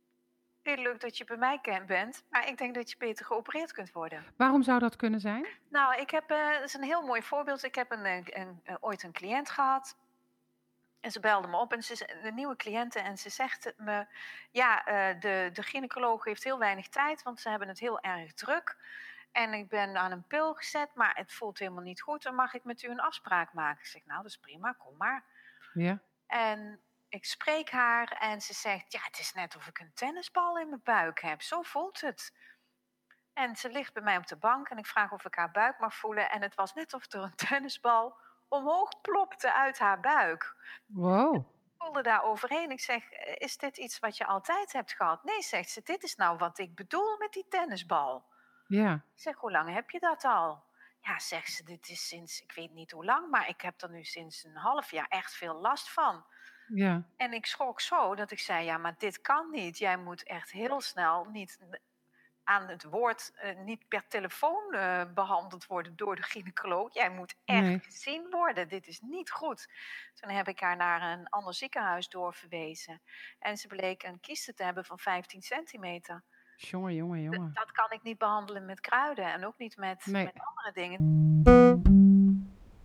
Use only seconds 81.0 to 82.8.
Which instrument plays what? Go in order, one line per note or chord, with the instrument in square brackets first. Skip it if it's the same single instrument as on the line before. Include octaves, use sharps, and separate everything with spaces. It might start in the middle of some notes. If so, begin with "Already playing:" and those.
Already playing: [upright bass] D#3
[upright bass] F3 [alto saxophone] B3
[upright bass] G3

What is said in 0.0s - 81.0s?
Heel leuk dat je bij mij bent, maar ik denk dat je beter geopereerd kunt worden. Waarom zou dat kunnen zijn? Nou, ik heb, uh, dat is een heel mooi voorbeeld. Ik heb een, een, een, ooit een cliënt gehad. En ze belde me op en ze is een nieuwe cliënte en ze zegt me: Ja, uh, de, de gynaecoloog heeft heel weinig tijd, want ze hebben het heel erg druk. En ik ben aan een pil gezet, maar het voelt helemaal niet goed. Dan mag ik met u een afspraak maken. Ik zeg: Nou, dat is prima, kom maar. Ja. En ik spreek haar en ze zegt: Ja, het is net of ik een tennisbal in mijn buik heb. Zo voelt het. En ze ligt bij mij op de bank en ik vraag of ik haar buik mag voelen. En het was net of er een tennisbal omhoog plopte uit haar buik. Wow. Ik voelde daar overheen. Ik zeg: Is dit iets wat je altijd hebt gehad? Nee, zegt ze: Dit is nou wat ik bedoel met die tennisbal. Ja. Ik zeg: Hoe lang heb je dat al? Ja, zegt ze, dit is sinds, ik weet niet hoe lang, maar ik heb er nu sinds een half jaar echt veel last van. Ja. En ik schrok zo dat ik zei, ja, maar dit kan niet. Jij moet echt heel snel niet aan het woord, uh, niet per telefoon uh, behandeld worden door de gynaecoloog. Jij moet echt gezien worden. Dit is niet goed. Toen heb ik haar naar een ander ziekenhuis doorverwezen. En ze bleek een kiste te hebben van 15 centimeter. Jongen, jongen, jongen. Dat kan ik niet behandelen met kruiden en ook niet met, met andere dingen.